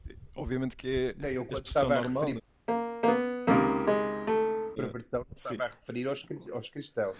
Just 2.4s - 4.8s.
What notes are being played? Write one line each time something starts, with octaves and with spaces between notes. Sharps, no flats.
A#3
A#3
B3
C#2 C3 D#3 A#3
G#3
A3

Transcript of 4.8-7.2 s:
perversão, estava a referir aos, aos cristãos.